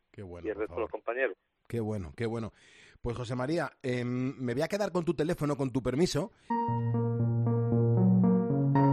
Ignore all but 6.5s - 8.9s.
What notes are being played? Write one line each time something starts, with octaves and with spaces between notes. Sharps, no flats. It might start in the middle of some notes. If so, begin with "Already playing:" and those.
Already playing: A#3 A#5
A#2
A#3
A#2
A#3
A#2
F#3
A#3
C#3
C#3 A#5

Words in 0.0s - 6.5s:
bueno, y el resto de los compañeros. Qué bueno, qué bueno. Pues José María, em, me voy a quedar con tu teléfono, con tu permiso,